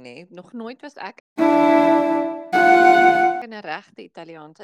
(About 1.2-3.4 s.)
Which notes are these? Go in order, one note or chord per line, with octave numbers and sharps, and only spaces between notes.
D4 E4
F4 F#5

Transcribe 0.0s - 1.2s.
nê. Nog nooit was ek